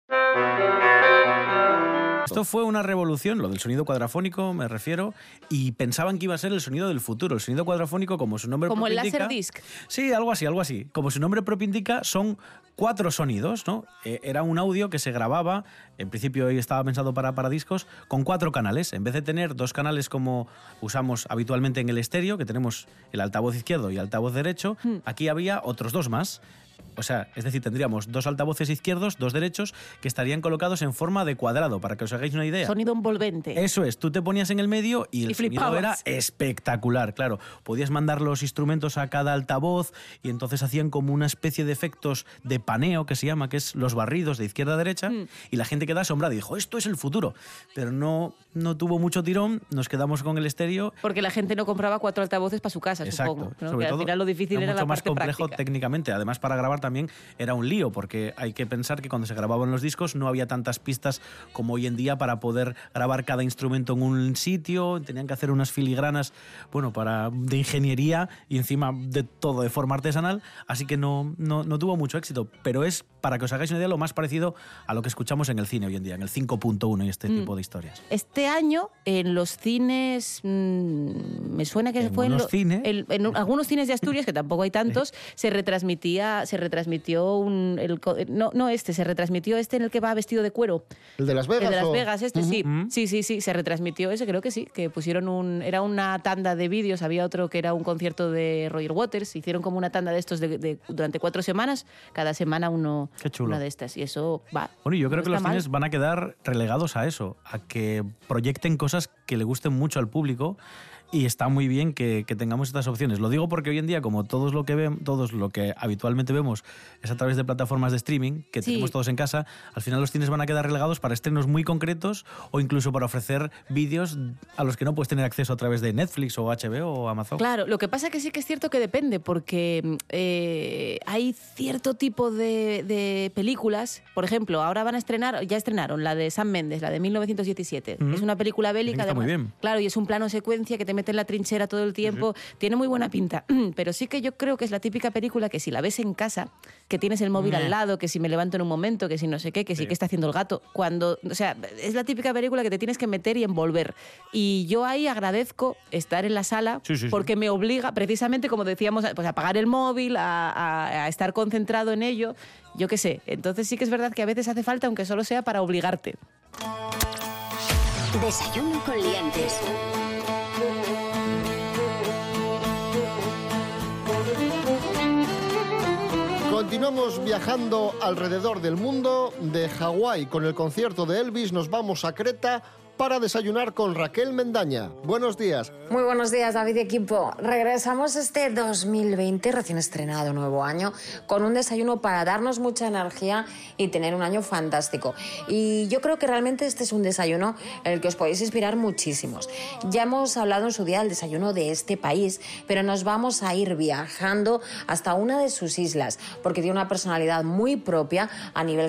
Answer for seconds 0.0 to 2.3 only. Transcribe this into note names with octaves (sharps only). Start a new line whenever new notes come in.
C4
B2
G3
B2
C4
B2
G3
E3
D4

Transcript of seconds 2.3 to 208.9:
Esto fue una revolución, lo del sonido cuadrafónico me refiero, y pensaban que iba a ser el sonido del futuro. El sonido cuadrafónico, como su nombre Como el propio indica- Laserdisc. Sí, algo así, algo así. Como su nombre propio indica, son cuatro sonidos, ¿no? Eh, era un audio que se grababa, en principio hoy estaba pensado para, para discos, con cuatro canales. En vez de tener dos canales como usamos habitualmente en el estéreo, que tenemos el altavoz izquierdo y altavoz derecho, aquí había otros dos más. O sea, es decir, tendríamos dos altavoces izquierdos, dos derechos, que estarían colocados en forma de cuadrado, para que os hagáis una idea. Sonido envolvente. Eso es, tú te ponías en el medio y el Y sonido era espectacular, claro. Podías mandar los instrumentos a cada altavoz y entonces hacían como una especie de efectos de paneo que se llama, que es los barridos de izquierda a derecha, Mm. y la gente queda asombrada y dijo, esto es el futuro. Pero no, no tuvo mucho tirón, nos quedamos con el estéreo. Porque la gente no compraba cuatro altavoces para su casa, Exacto. supongo. ¿no? Sobre que al todo, final lo difícil era, mucho la más parte complejo práctica. técnicamente. Además, para grabar también era un lío, porque hay que pensar que cuando se grababan los discos no había tantas pistas como hoy en día para poder grabar cada instrumento en un sitio. Tenían que hacer unas filigranas, bueno, para de ingeniería y encima de todo de forma artesanal. Así que no, no, no tuvo mucho éxito. Pero es, para que os hagáis una idea, lo más parecido a lo que escuchamos en el cine hoy en día, en el 5.1 y este Mm. tipo de historias. Este año en los cines, mm, me suena que En fue en, lo- cines. en- en algunos cines de Asturias, que tampoco hay tantos, se retransmitía, se retransmitió un, el co- no, no este, se retransmitió este en el que va vestido de cuero. ¿El de Las Vegas? El de Las o- Vegas, este sí. Sí, sí, sí, se retransmitió ese, creo que sí, que pusieron un... Era una tanda de vídeos, había otro que era un concierto de Roger Waters, hicieron como una tanda de estos de, de- durante cuatro semanas, cada semana uno, Qué chulo. una de estas, y eso va. Bueno, yo creo no que los cines van a quedar relegados a eso, a que proyecten cosas que le gusten mucho al público y está muy bien que, que tengamos estas opciones. Lo digo porque hoy en día, como todos lo que ven, todos lo que habitualmente vemos es a través de plataformas de streaming que Sí. tenemos todos en casa, al final los cines van a quedar relegados para estrenos muy concretos o incluso para ofrecer vídeos a los que no puedes tener acceso a través de Netflix o HBO o Amazon. Claro, lo que pasa que sí que es cierto que depende, porque eh, hay cierto tipo de, de películas, por ejemplo, ahora van a estrenar, ya estrenaron la de Sam Mendes, la de 1917. Ujú. Es una película bélica, está muy además. bien. Claro, y es un plano secuencia que te mete en la trinchera todo el tiempo. Tiene muy buena pinta, pero sí que yo creo que es la típica película que si la ves en casa, que tienes el móvil al lado, que si me levanto en un momento, que si no sé qué, que sí, Sí. que está haciendo el gato, cuando, o sea, es la típica película que te tienes que meter y envolver. Y yo ahí agradezco estar en la sala porque me obliga, precisamente como decíamos, pues a apagar el móvil, a, a- a estar concentrado en ello, yo qué sé. Entonces sí que es verdad que a veces hace falta, aunque solo sea para obligarte. Desayuno con liantes. Con Continuamos viajando alrededor del mundo. De Hawái con el concierto de Elvis nos vamos a Creta para desayunar con Raquel Mendaña. Buenos días. Muy buenos días, David y equipo. Regresamos este 2020, recién estrenado nuevo año, con un desayuno para darnos mucha energía y tener un año fantástico. Y yo creo que realmente este es un desayuno en el que os podéis inspirar muchísimos. Ya hemos hablado en su día del desayuno de este país, pero nos vamos a ir viajando hasta una de sus islas, porque tiene una personalidad muy propia a nivel